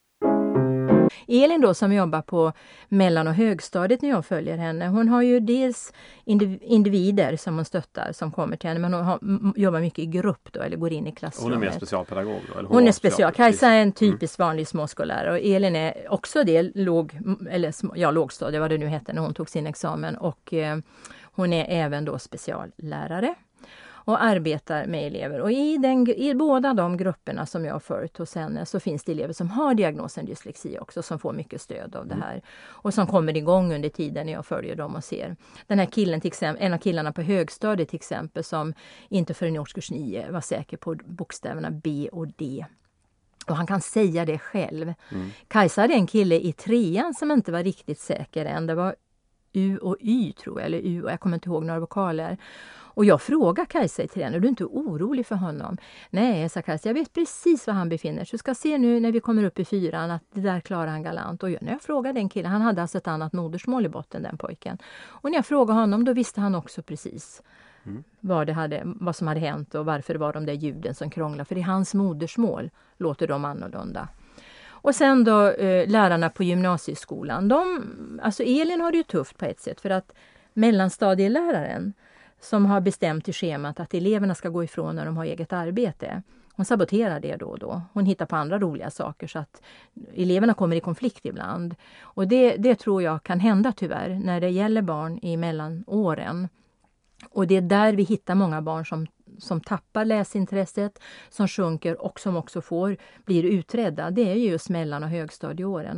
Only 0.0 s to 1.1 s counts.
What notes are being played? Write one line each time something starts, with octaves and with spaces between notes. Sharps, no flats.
G#3 C#4 E4 G#4
C3
D#3 F#3 A3 C4